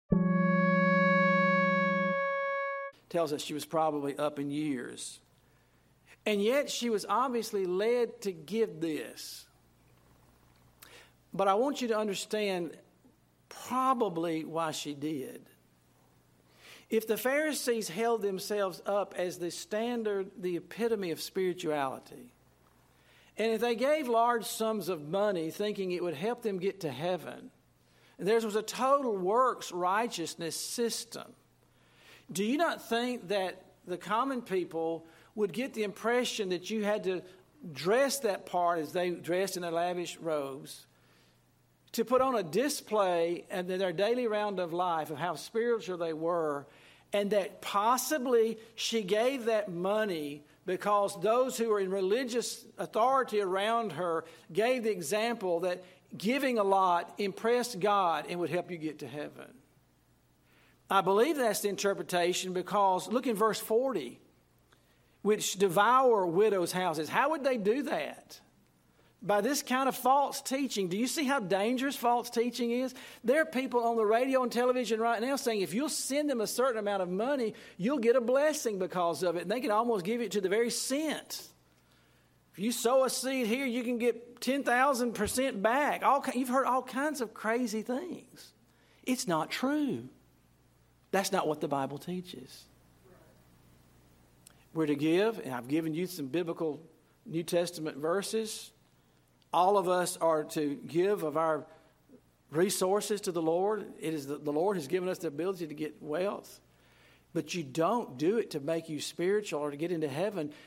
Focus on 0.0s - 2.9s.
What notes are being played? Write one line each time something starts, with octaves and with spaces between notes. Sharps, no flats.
F3 G3 C#5